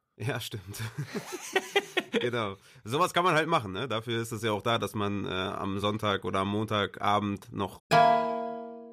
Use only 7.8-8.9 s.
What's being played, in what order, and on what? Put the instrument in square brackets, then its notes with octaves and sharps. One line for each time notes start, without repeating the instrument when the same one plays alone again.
[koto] A#3 E4 G#5